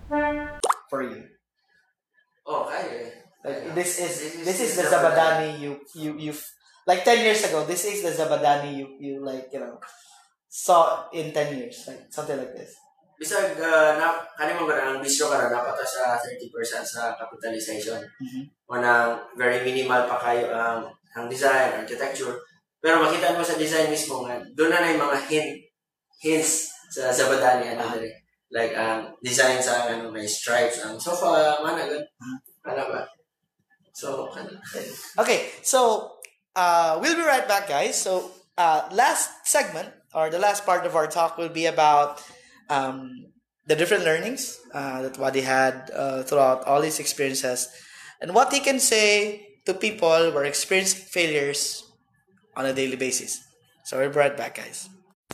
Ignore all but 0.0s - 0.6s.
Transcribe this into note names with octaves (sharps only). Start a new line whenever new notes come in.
D4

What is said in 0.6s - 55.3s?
for you? Oh, kaya. Like, this is, this is the Zabadani you, you, you, like 10 years ago, this is the Zabadani you, you, like, you know, saw in 10 years, like, something like this. Bisag uh, na kanimo ba ang bistro ka na dapat sa 30% sa capitalization. Mhm. Wanang very minimal pa kayo ang ang design, architecture. Pero makita mo sa design mismo nga doon na na yung mga hint hints sa sa badani ano diri. Like um design sa ano may stripes ang sofa, mana gud. Ano ba? So, ano, Okay, so uh, we'll be right back, guys. So uh, last segment or the last part of our talk will be about um, the different learnings uh, that Wadi had uh, throughout all his experiences and what he can say to people who are experiencing failures on a daily basis. So we're right back, guys.